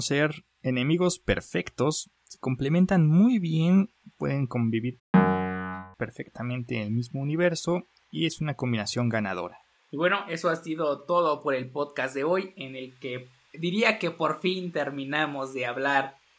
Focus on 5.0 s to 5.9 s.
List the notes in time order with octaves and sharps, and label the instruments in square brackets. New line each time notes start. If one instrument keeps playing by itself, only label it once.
[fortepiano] F#2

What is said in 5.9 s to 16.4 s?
perfectamente en el mismo universo y es una combinación ganadora. Y bueno, eso ha sido todo por el podcast de hoy, en el que diría que por fin terminamos de hablar